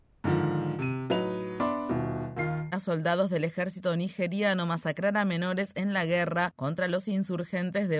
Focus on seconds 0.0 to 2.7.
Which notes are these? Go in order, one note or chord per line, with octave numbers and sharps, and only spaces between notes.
G#2 D3 D#3 F3
C3 D#7
A2 F#3 D#4 B4 F7
B3 D4 E5 B5 C6 D6
D#1 B2
D#2 D#3 F4 C7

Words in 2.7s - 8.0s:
a soldados del ejército nigeriano masacrar a menores en la guerra contra los insurgentes de